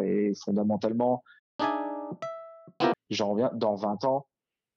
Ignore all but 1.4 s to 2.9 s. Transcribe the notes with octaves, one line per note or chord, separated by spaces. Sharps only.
D4 D#4 G#4 D5 E5 G#5
E5
B3 C4 E4 F4 G4 A#4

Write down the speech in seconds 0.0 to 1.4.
Et fondamentalement,